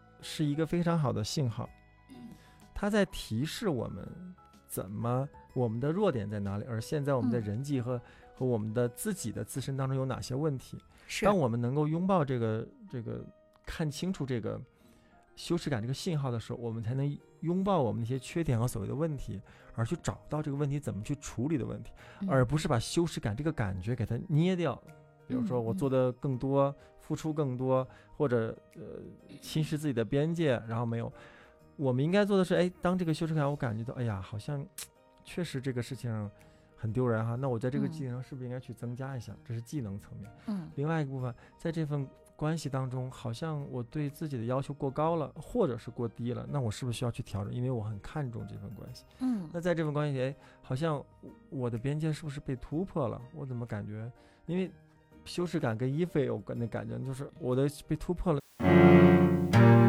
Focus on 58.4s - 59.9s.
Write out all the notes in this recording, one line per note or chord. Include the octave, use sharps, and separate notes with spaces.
F#2 D3 F3
A#2 G3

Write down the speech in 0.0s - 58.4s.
是一个非常好的信号，它在提示我们怎么我们的弱点在哪里，而现在我们的人际和和我们的自己的自身当中有哪些问题。当我们能够拥抱这个这个看清楚这个羞耻感这个信号的时候，我们才能拥抱我们那些缺点和所谓的问题，而去找到这个问题怎么去处理的问题，嗯而不是把羞耻感这个感觉给它捏掉。比如说，我做的更多，付出更多，或者呃侵蚀自己的边界，然后没有。我们应该做的是，哎，当这个羞耻感我感觉到，哎呀，好像确实这个事情很丢人哈，那我在这个嗯技能上是不是应该去增加一下？这是技能层面。嗯另外一个部分，在这份关系当中，好像我对自己的要求过高了，或者是过低了，那我是不是需要去调整？因为我很看重这份关系。嗯那在这份关系里，哎，好像我的边界是不是被突破了？我怎么感觉？因为羞耻感跟衣服也有关的感觉，就是我的被突破了。